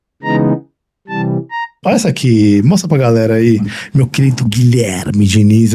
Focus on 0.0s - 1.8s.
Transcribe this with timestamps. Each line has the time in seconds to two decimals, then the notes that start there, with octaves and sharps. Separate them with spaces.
0.22 C#3 E3 G#3 B3 D#4 A#5
1.08 C3 E3 G3 A5
1.51 A#5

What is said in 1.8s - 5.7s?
Olha essa aqui, mostra pra galera aí, meu querido Guilherme Diniz.